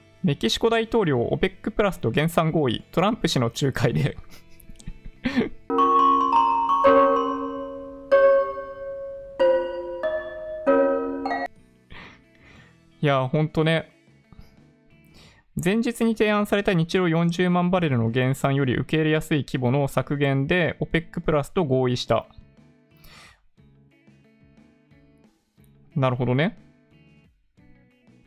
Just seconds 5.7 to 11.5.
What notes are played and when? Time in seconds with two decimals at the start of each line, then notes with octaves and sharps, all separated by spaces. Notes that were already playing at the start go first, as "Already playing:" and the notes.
Already playing: C#4 F4 A#4
5.78 C#6
5.99 C6
6.21 C6
6.32 A#5
6.36 C6
6.69 C#6
6.84 C#4 G4 A#4 C#5 C6
7.16 C6
8.12 G4 C#5
9.40 F4 C5
10.03 D#5
10.67 C#4 F4 A#4 C#5
11.26 G5
11.31 F5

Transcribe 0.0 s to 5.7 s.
メキシコ大統領 OPEC プラスと減産合意、トランプ氏の仲介で